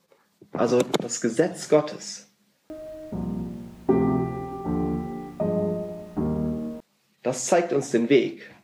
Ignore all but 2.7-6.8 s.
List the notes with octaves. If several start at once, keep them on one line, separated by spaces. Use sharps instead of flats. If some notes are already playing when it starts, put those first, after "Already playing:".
Already playing: D#4
C2 A#2 F3
D2 C3 F3 G4
D#2 D3 F3
G2 F3 G#3 D#5
D#2 D#3 G3 A#3